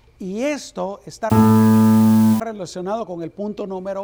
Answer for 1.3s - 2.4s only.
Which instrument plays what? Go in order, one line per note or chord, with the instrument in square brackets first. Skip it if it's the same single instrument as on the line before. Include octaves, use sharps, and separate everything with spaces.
[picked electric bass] A2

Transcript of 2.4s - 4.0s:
relacionado con el punto número